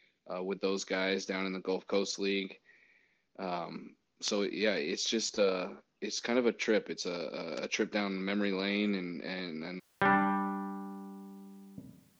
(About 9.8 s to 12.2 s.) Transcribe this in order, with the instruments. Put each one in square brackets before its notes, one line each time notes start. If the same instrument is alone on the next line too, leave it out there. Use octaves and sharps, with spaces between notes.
[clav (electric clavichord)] G3 D4